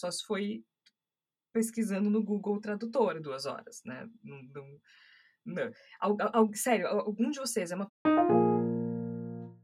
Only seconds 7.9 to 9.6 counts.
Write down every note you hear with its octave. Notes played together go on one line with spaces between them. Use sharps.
D#4
F4
A#2 F3 A#3 G#4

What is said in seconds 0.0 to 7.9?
só se foi pesquisando no Google Tradutor duas horas, né? Não, não, não. Al, al, sério, algum de vocês, é uma